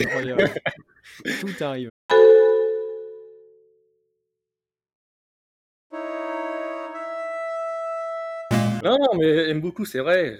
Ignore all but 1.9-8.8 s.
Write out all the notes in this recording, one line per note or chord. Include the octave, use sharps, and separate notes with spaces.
F#4 A4 C5 G#5 B5
D#4 E4 C#5
E5
A#2 G#3 A#3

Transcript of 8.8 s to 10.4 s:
Non, non, mais aime beaucoup, c'est vrai.